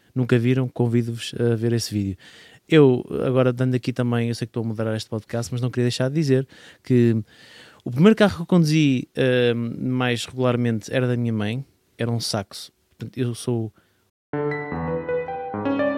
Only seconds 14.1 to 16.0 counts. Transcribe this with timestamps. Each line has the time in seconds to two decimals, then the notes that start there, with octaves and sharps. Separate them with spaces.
14.33 D3
14.51 B6
14.72 E2
14.88 B4
15.09 B4
15.28 G5
15.54 G#2
15.65 C#4
15.79 D5